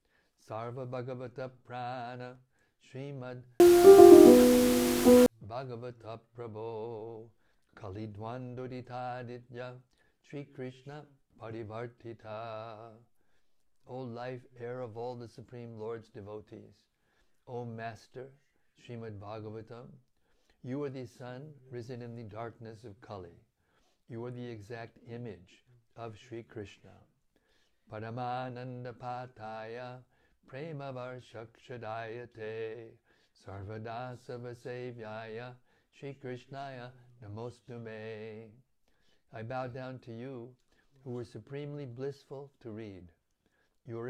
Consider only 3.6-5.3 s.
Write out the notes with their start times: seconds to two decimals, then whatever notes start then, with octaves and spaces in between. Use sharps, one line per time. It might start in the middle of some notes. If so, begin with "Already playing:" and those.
Already playing: F4
3.84 G4
3.98 F4
4.11 D#4
4.25 B3
5.05 B3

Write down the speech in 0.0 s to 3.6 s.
Sarva Bhagavata Prana Srimad